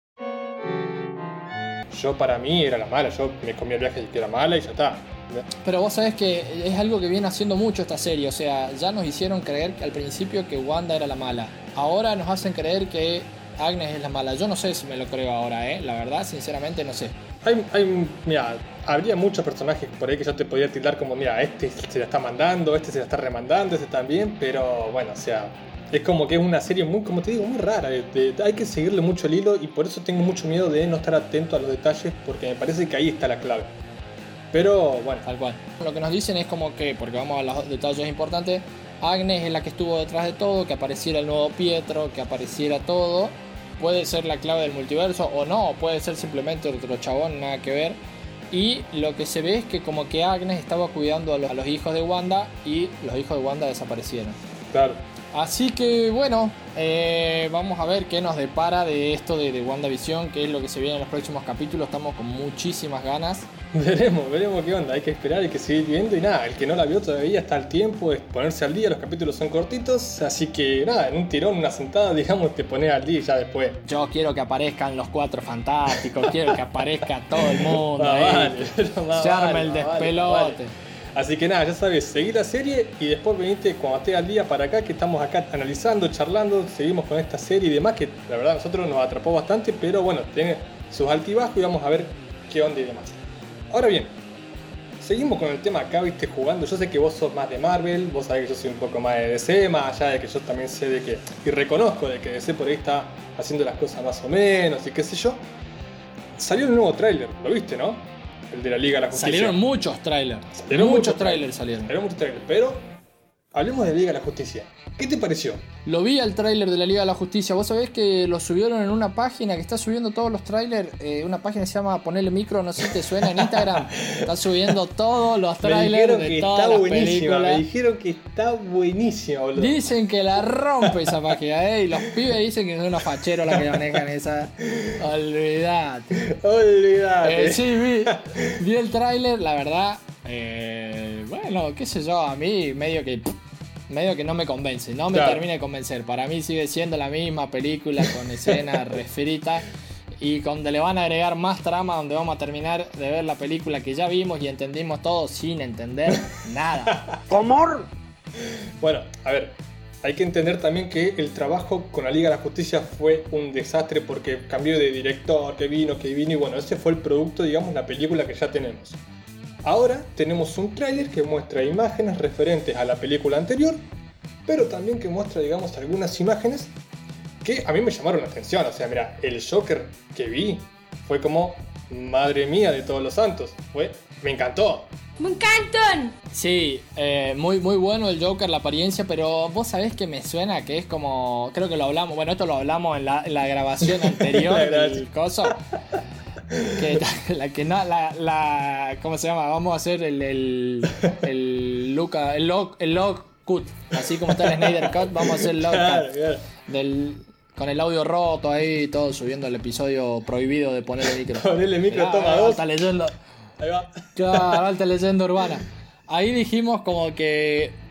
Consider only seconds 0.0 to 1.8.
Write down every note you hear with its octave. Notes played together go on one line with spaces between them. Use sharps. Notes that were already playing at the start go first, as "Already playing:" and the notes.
A#3 B3 C#5
C#3 E3 F#3 F#4 G4 A4
E3 F3 D#4
A2 F#5 A6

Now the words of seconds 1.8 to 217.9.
yo para mí era la mala, yo me comí el viaje de que era mala y ya está. Pero vos sabés que es algo que viene haciendo mucho esta serie, o sea, ya nos hicieron creer al principio que Wanda era la mala. Ahora nos hacen creer que Agnes es la mala. Yo no sé si me lo creo ahora, ¿eh? La verdad, sinceramente no sé. Hay, mira, habría muchos personajes por ahí que yo te podría tildar como, mira, este se la está mandando, este se la está remandando, este también, pero bueno, o sea, es como que es una serie muy, como te digo, muy rara. de- hay que seguirle mucho el hilo y por eso tengo mucho miedo de no estar atento a los detalles porque me parece que ahí está la clave. Pero bueno, Tal cual. Lo que nos dicen es como que, porque vamos a los detalles importantes, Agnes es la que estuvo detrás de todo, que apareciera el nuevo Pietro, que apareciera todo. Puede ser la clave del multiverso o no, puede ser simplemente otro chabón, nada que ver. Y lo que se ve es que como que Agnes estaba cuidando a los, a los hijos de Wanda y los hijos de Wanda desaparecieron. claro. Así que bueno, eh, vamos a ver qué nos depara de esto de, de WandaVision, qué es lo que se viene en los próximos capítulos. Estamos con muchísimas ganas. Veremos, veremos qué onda. Hay que esperar, hay que seguir viendo. Y nada, el que no la vio todavía está al tiempo de ponerse al día. Los capítulos son cortitos. Así que nada, en un tirón, una sentada, digamos, te pones al día y ya después. Yo quiero que aparezcan los cuatro fantásticos, quiero que aparezca todo el mundo. Vale, pero más se arma vale, el despelote. vale. Así que nada, ya sabes, seguir la serie y después venite cuando esté al día para acá, que estamos acá analizando, charlando, seguimos con esta serie y demás, que la verdad a nosotros nos atrapó bastante, pero bueno, tiene sus altibajos y vamos a ver qué onda y demás. Ahora bien, seguimos con el tema acá, viste, jugando. Yo sé que vos sos más de Marvel, vos sabés que yo soy un poco más de DC, más allá de que yo también sé de que, y reconozco de que DC por ahí está haciendo las cosas más o menos y qué sé yo. Salió el nuevo tráiler, ¿lo viste, no? El de la Liga de la Justicia. Salieron muchos trailers. Salieron muchos muchos trailers salieron. Salieron muchos trailers, pero hablemos de Liga de la Justicia. ¿Qué te pareció? Lo vi al tráiler de la Liga de la Justicia. Vos sabés que lo subieron en una página que está subiendo todos los trailers. eh, una página que se llama Ponele Micro, no sé si te suena en Instagram. está subiendo todos los trailers dijeron de que todas está las buenísima, me películas. dijeron que está buenísima, boludo. Dicen que la rompe esa página, ¿eh? Y los pibes dicen que son unos facheros los que manejan esa. Olvidate. Olvídate. Eh, sí, vi, vi el tráiler, la verdad. eh, bueno, qué sé yo, a mí medio que. Medio que no me convence, no me Claro. termina de convencer. Para mí sigue siendo la misma película con escenas refritas y donde le van a agregar más trama, donde vamos a terminar de ver la película que ya vimos y entendimos todo sin entender nada. Bueno, a ver, hay que entender también que el trabajo con la Liga de la Justicia fue un desastre porque cambió de director, que vino, que vino, y bueno, ese fue el producto, digamos, la película que ya tenemos. Ahora tenemos un tráiler que muestra imágenes referentes a la película anterior, pero también que muestra, digamos, algunas imágenes que a mí me llamaron la atención. O sea, mira, el Joker que vi fue como, madre mía de todos los santos, fue, me encantó. ¡Me encantan! Sí, eh, muy, muy bueno el Joker, la apariencia, pero vos sabés que me suena que es como. Creo que lo hablamos, bueno, esto lo hablamos en la, en la grabación anterior La del coso. Que la que no, la, la. ¿Cómo se llama? Vamos a hacer el. El. El Luca. El log, el log cut. Así como está el Snyder Cut, vamos a hacer el log Claro, cut. claro. Del, con el audio roto ahí, todo subiendo el episodio prohibido de poner el micro. Ponele micro, toma dos. Está leyendo. Ahí va. Alta leyenda urbana. Ahí dijimos como que